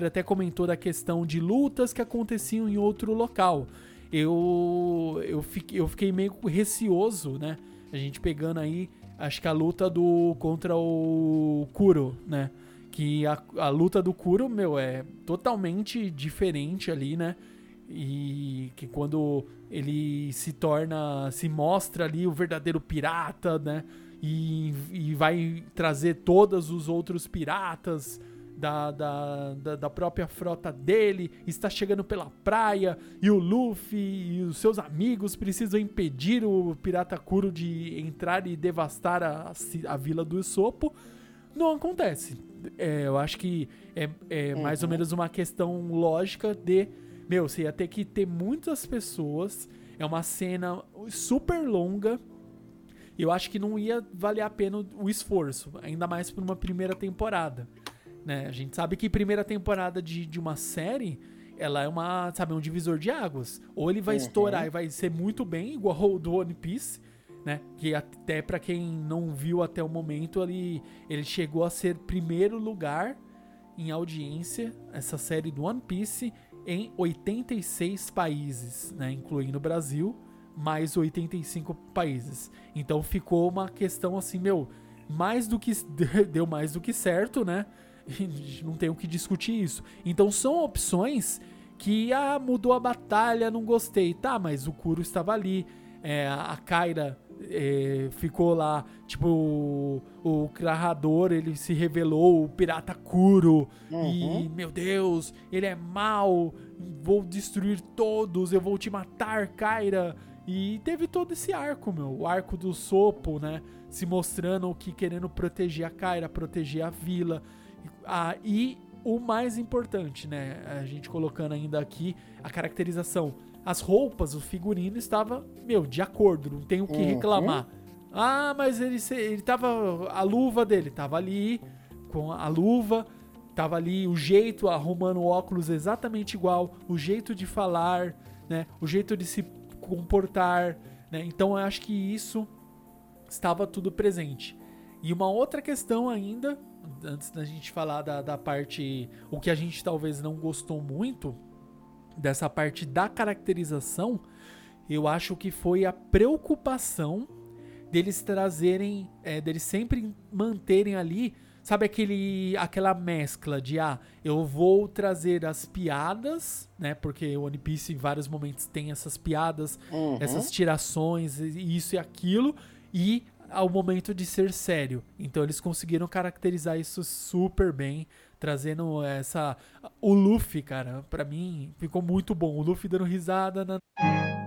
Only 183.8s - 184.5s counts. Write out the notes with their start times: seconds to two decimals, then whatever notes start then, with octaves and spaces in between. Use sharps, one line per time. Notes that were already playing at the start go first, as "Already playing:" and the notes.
183.99 G#2 D#3 F#3 G#5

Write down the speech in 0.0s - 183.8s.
até comentou da questão de lutas que aconteciam em outro local. Eu eu fiquei, eu fiquei meio receoso, né? A gente pegando aí acho que a luta do contra o Kuro, né? Que a, a luta do Kuro, meu, é totalmente diferente ali, né? E que quando ele se torna, se mostra ali o verdadeiro pirata, né? E, e vai trazer todos os outros piratas da, da, da, da, própria frota dele, está chegando pela praia e o Luffy e os seus amigos precisam impedir o Pirata Kuro de entrar e devastar a, a vila do Sopo. Não acontece. É, eu acho que é, é uhum. mais ou menos uma questão lógica de. Meu, você ia ter que ter muitas pessoas. É uma cena super longa. Eu acho que não ia valer a pena o esforço, ainda mais por uma primeira temporada. Né? A gente sabe que primeira temporada de, de uma série, ela é uma, sabe, um divisor de águas. Ou ele vai uhum. estourar e vai ser muito bem, igual o do One Piece, né? Que até para quem não viu até o momento, ele, ele chegou a ser primeiro lugar em audiência, essa série do One Piece, em 86 países, né? Incluindo o Brasil, mais 85 países. Então ficou uma questão assim, meu, mais do que deu mais do que certo, né? não tem o que discutir isso. Então são opções que ah, mudou a batalha, não gostei. Tá, mas o Kuro estava ali. É, a Kyra é, ficou lá, tipo, o, o Krahador, ele se revelou o pirata Kuro. Uhum. E, meu Deus, ele é mal, vou destruir todos, eu vou te matar, Kyra. E teve todo esse arco, meu, o arco do Sopo, né? Se mostrando que querendo proteger a Kyra, proteger a vila. Ah, e o mais importante, né? A gente colocando ainda aqui a caracterização. As roupas, o figurino estava, meu, de acordo, não tem o que uhum. reclamar. Ah, mas ele, ele tava. A luva dele tava ali, com a luva, tava ali o jeito, arrumando o óculos exatamente igual, o jeito de falar, né? O jeito de se comportar, né? Então eu acho que isso estava tudo presente. E uma outra questão ainda antes da gente falar da, da parte. O que a gente talvez não gostou muito dessa parte da caracterização, eu acho que foi a preocupação deles trazerem, é, deles sempre manterem ali, sabe aquele, aquela mescla de ah, eu vou trazer as piadas, né? Porque o One Piece em vários momentos tem essas piadas, uhum. essas tirações, isso e aquilo, e ao momento de ser sério. Então eles conseguiram caracterizar isso super bem, trazendo essa o Luffy, cara, para mim ficou muito bom. O Luffy dando risada,